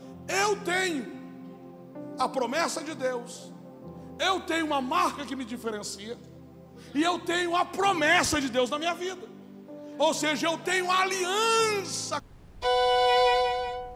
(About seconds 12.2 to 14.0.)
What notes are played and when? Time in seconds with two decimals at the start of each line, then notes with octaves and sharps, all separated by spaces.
12.62 B4 F#5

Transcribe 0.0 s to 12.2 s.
eu tenho a promessa de Deus, eu tenho uma marca que me diferencia, e eu tenho a promessa de Deus na minha vida. Ou seja, eu tenho aliança